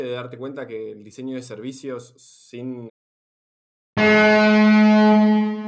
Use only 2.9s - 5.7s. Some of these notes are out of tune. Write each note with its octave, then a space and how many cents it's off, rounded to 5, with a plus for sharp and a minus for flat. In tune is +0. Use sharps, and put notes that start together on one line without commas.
G#3 +45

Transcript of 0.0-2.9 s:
de darte cuenta que el diseño de servicios sin